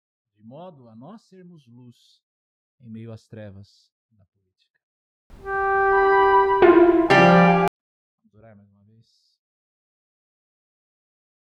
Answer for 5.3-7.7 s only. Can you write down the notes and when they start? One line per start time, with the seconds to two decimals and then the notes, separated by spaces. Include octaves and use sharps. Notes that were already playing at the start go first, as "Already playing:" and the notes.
5.41 G4
5.94 B5
6.62 E4 F4
7.10 F3 G3 G4 F5 G#5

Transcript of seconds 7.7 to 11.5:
Vamos orar mais uma vez.